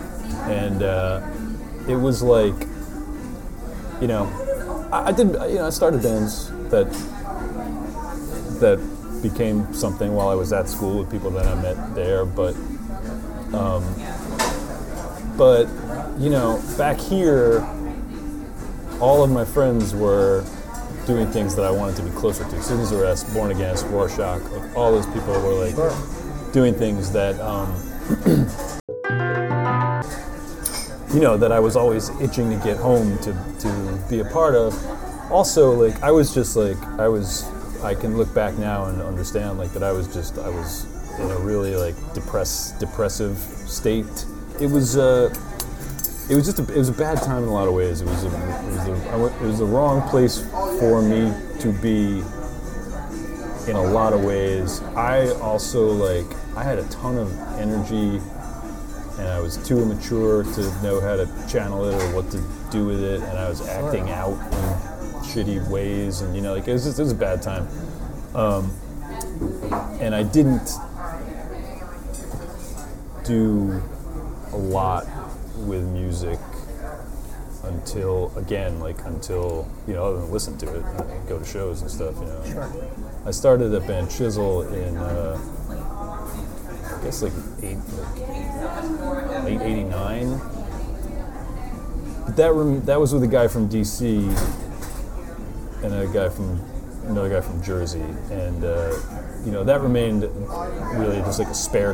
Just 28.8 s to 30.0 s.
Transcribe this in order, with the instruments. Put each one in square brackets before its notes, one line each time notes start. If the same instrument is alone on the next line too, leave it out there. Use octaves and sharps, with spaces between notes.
[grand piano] B4
[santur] G4
[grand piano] B2
[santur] F4
[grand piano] B4
[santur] F4
[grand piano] B2 [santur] D4
[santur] B3
[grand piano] B2
[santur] D4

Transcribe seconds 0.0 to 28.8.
and uh, it was like, you know, I, I did. You know, I started bands that that became something while I was at school with people that I met there. But, um, but you know, back here, all of my friends were doing things that I wanted to be closer to. Citizens Arrest, Born Against, Rorschach, like, all those people were like Sure. doing things that, um,